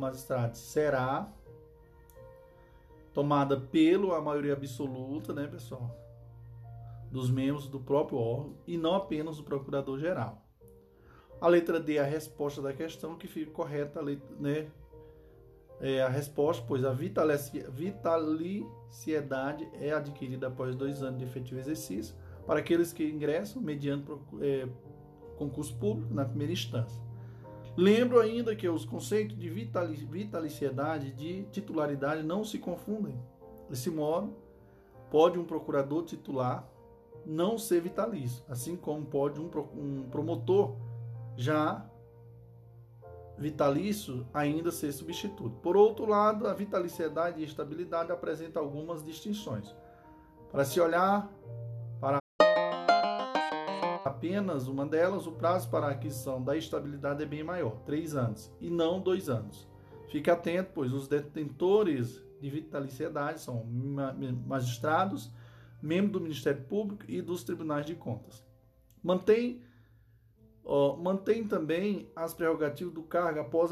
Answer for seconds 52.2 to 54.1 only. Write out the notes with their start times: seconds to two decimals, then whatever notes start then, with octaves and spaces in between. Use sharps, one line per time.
52.40 F3 D#5
52.56 F3
52.72 C4
52.88 G#3 F5
53.03 G#3
53.19 C4
53.35 D#4 G5
53.52 D#3
53.67 G3
53.82 F3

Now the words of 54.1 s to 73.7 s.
apenas uma delas, o prazo para a aquisição da estabilidade é bem maior, três anos, e não dois anos. Fique atento, pois os detentores de vitaliciedade são magistrados, membros do Ministério Público e dos tribunais de contas. Mantém mantém também as prerrogativas do cargo após